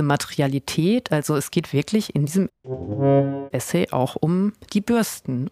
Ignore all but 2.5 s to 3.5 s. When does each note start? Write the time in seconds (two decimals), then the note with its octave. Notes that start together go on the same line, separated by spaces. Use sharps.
2.67 C3
2.76 F2
2.85 G#2
2.94 C#3